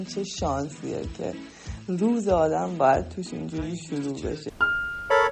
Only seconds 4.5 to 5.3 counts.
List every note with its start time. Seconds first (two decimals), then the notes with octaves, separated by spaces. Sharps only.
4.61 F6
5.10 A4 A#4 C#5 B5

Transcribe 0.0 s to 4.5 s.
چه شانسیه که روز آدم باید توش اینجوری شروع بشه.